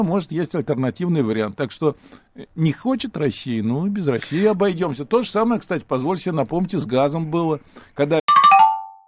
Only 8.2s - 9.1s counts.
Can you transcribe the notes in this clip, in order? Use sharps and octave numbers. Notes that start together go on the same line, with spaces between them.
D6
C#6
D6
G5
A5